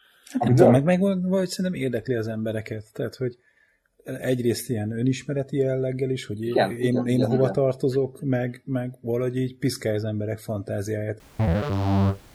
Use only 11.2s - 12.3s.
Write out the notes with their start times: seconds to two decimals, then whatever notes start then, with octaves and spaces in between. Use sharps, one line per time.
11.39 A2
11.47 E2
11.54 G#2
11.62 D3
11.70 G2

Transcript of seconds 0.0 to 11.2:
Nem tudom, meg, meg vagy szerintem érdekli az embereket. Tehát, hogy egyrészt ilyen önismereti jelleggel is, hogy igen, én, igen, én igen, hova igen. tartozok, meg, meg valahogy így piszkálja az emberek fantáziáját.